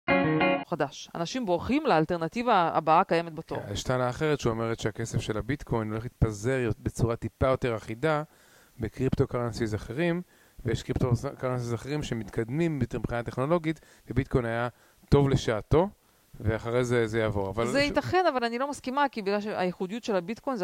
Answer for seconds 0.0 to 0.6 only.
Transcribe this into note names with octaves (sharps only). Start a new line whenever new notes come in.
F#3 C#4 F4
D#3
F#3 C#4 F4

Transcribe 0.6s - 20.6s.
חדש. אנשים בורחים לאלטרנטיבה הבאה הקיימת בתור. יש טענה אחרת שאומרת שהכסף של הביטקוין הולך להתפזר בצורה טיפה יותר אחידה ב crypto currencies אחרים, ויש crypto currencies אחרים שמתקדמים מבחינה טכנולוגית, וביטקוין היה טוב לשעתו, ואחרי זה זה יעבור. אבל זה ש- ייתכן, אבל אני לא מסכימה, כי בגלל שהייחודיות של הביטקוין זה